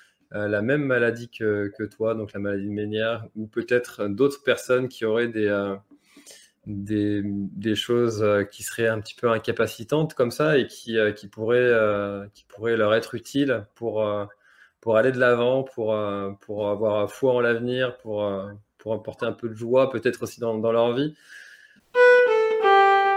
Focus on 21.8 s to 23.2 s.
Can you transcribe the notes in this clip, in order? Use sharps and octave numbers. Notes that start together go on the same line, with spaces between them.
B4
A4
G4